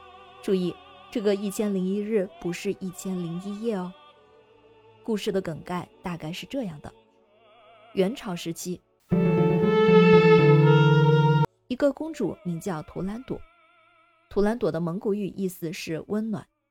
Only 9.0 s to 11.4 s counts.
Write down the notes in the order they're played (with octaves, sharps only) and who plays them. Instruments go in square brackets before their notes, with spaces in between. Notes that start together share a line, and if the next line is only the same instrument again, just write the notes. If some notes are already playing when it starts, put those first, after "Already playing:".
[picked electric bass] F3 G3 [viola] A4
[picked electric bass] E3 F#3
D#3 F3
E3 F#3
[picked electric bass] F#3 G#3 [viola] A4
[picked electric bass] F3 G3
E3 F#3
D3 E3
[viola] A#4
A#4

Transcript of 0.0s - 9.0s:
注意，这个《一千零一日》不是一千零一夜哦。故事的梗概大概是这样的：元朝时期，